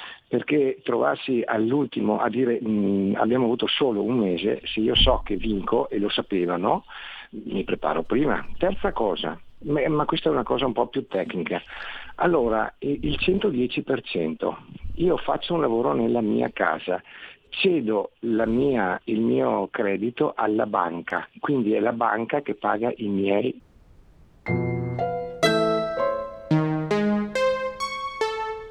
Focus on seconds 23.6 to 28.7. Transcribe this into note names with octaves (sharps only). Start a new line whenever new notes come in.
F2 B2 C7
B4 F5
E3 A3 E5 G6
C5 C#5 C6
D#3
G#3
C5
C#6
A4